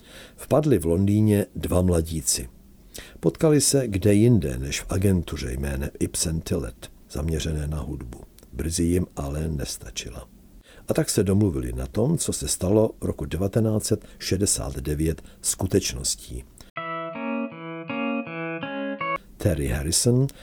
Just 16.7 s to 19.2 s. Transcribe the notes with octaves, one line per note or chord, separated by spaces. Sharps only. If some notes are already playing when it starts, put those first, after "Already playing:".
E3 E5
A#3 C#4
E3
A#3 C#4
E3
G#3 C#4
E3 C#5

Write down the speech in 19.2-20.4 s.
Terry Harrison